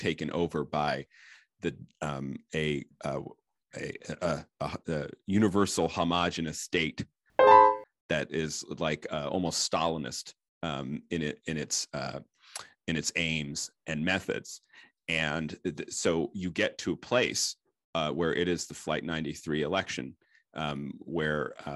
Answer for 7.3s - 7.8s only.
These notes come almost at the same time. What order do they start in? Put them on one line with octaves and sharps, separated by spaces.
C5 G#4 A5 B5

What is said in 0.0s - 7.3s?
taken over by the um, a, uh, a, a, a, universal homogenous state